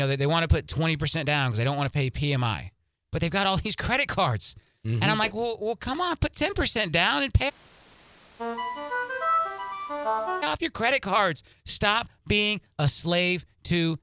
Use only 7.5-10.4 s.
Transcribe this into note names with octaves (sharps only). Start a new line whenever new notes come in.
A#3
B5
D4
B4
C5
E5
G4
B5
D6
D4
A3
F#4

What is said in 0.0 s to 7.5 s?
know they, they want to put twenty percent down because they don't want to pay PMI, but they've got all these credit cards, mm-hmm. and I'm like, well, well, come on, put ten percent down and pay